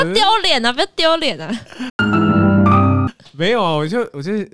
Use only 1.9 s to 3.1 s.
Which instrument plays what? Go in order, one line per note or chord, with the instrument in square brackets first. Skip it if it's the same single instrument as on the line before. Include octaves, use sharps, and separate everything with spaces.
[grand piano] G#2 F6
E3 E6
G2
G3
G2
D6
C3 D#6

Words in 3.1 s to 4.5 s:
没有啊，我就我就